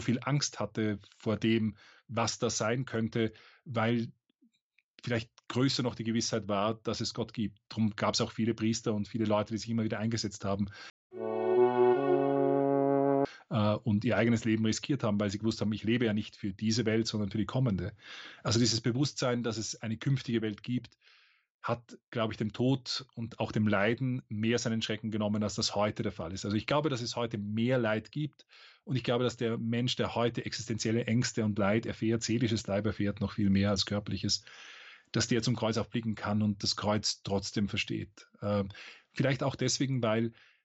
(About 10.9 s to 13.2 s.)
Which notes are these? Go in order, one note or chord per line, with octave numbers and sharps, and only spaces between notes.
A2 F#4
B2
C#3
E4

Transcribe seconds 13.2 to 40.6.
äh, und ihr eigenes Leben riskiert haben, weil sie gewusst haben, ich lebe ja nicht für diese Welt, sondern für die kommende. Also dieses Bewusstsein, dass es eine künftige Welt gibt, hat, glaube ich, dem Tod und auch dem Leiden mehr seinen Schrecken genommen, als das heute der Fall ist. Also ich glaube, dass es heute mehr Leid gibt und ich glaube, dass der Mensch, der heute existenzielle Ängste und Leid erfährt, seelisches Leid erfährt, noch viel mehr als körperliches, dass der zum Kreuz aufblicken kann und das Kreuz trotzdem versteht. Äh, vielleicht auch deswegen, weil